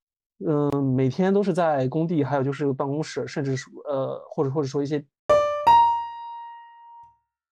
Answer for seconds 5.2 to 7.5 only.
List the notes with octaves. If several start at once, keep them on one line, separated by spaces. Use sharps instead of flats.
D5
A#5